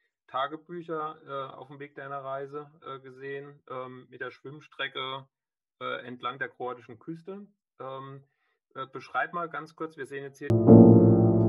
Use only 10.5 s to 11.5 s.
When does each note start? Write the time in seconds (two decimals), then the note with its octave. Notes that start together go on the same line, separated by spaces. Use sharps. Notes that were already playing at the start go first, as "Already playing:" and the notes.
Already playing: A#1 A2 F3
10.67 A#1 A2 F3 A#3 C#4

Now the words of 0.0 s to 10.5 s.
Tagebücher äh, auf dem Weg deiner Reise äh, gesehen, ähm, mit der Schwimmstrecke äh, entlang der kroatischen Küste. Ähm, äh, beschreib mal ganz kurz, wir sehen jetzt hier